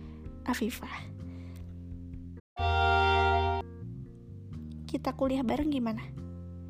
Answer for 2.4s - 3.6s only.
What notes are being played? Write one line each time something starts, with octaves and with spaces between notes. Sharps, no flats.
E2 G4 A#4 F5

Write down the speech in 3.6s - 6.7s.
Kita kuliah bareng gimana